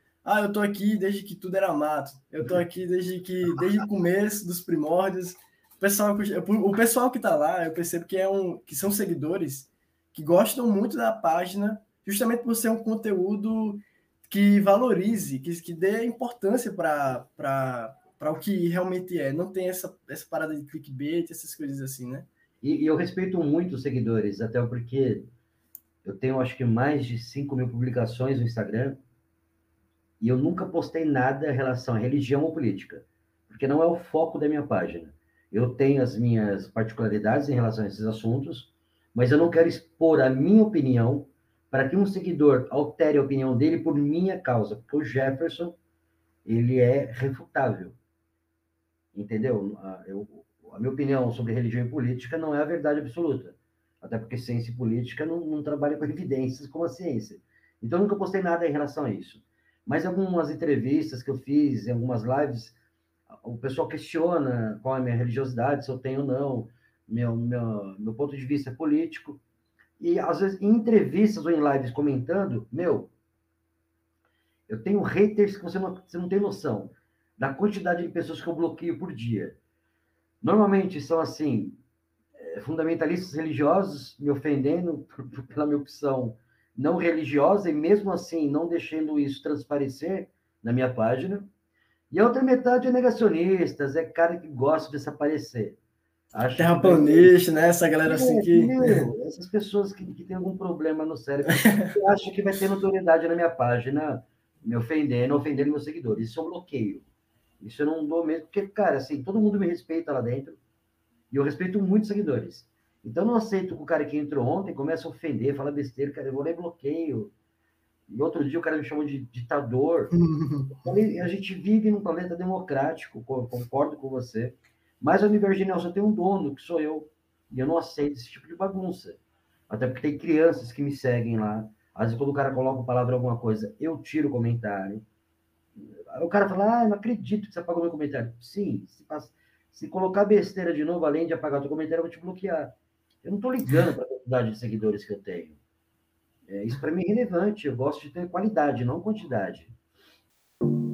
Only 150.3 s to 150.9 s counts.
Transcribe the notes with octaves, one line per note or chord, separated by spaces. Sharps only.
D3 G3 A#3 F4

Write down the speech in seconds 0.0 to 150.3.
ah, eu tô aqui desde que tudo era mato, eu tô aqui desde que, desde o começo dos primórdios. O pessoal, o pessoal que tá lá, eu percebo que, é um, que são seguidores que gostam muito da página, justamente por ser um conteúdo que valorize, que, que dê importância para o que realmente é. Não tem essa, essa parada de clickbait, essas coisas assim, né? E, e eu respeito muito os seguidores, até porque eu tenho acho que mais de 5 mil publicações no Instagram e eu nunca postei nada em relação a religião ou política, porque não é o foco da minha página. Eu tenho as minhas particularidades em relação a esses assuntos, mas eu não quero expor a minha opinião para que um seguidor altere a opinião dele por minha causa, porque o Jefferson, ele é refutável. Entendeu? Eu, a minha opinião sobre religião e política não é a verdade absoluta. Até porque ciência e política não, não trabalham com evidências como a ciência. Então, eu nunca postei nada em relação a isso. Mas algumas entrevistas que eu fiz, algumas lives, o pessoal questiona qual é a minha religiosidade, se eu tenho ou não, meu, meu, meu ponto de vista político. E, às vezes, em entrevistas ou em lives comentando, meu, eu tenho haters que você não, você não tem noção da quantidade de pessoas que eu bloqueio por dia. Normalmente são, assim, fundamentalistas religiosos me ofendendo pela minha opção não religiosa e, mesmo assim, não deixando isso transparecer na minha página. E a outra metade é negacionistas, é cara que gosta de desaparecer. Acho Terraplanista, né? Essa galera assim que. Meu, essas pessoas que, que têm algum problema no cérebro, eu acho que vai ter notoriedade na minha página, me ofendendo, ofendendo meus seguidores. Isso é um bloqueio. Isso eu não dou mesmo, porque, cara, assim, todo mundo me respeita lá dentro. E eu respeito muitos seguidores. Então, eu não aceito que o cara que entrou ontem comece a ofender, fala besteira, cara, eu vou ler bloqueio. E outro dia o cara me chamou de ditador. a gente vive num planeta democrático, concordo com você. Mas a Universo Genial só tem um dono, que sou eu. E eu não aceito esse tipo de bagunça. Até porque tem crianças que me seguem lá. Às vezes, quando o cara coloca palavra alguma coisa, eu tiro o comentário. O cara fala, ah, não acredito que você apagou meu comentário. Sim, se, passa... se colocar besteira de novo, além de apagar o teu comentário, eu vou te bloquear. Eu não estou ligando para a quantidade de seguidores que eu tenho. É, isso para mim é relevante. Eu gosto de ter qualidade, não quantidade.